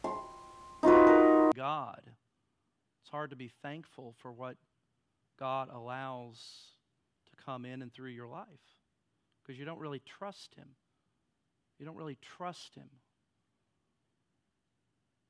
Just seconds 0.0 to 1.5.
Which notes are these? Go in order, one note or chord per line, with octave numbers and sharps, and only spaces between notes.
C6
D#4 F4 F#4 B4
A#4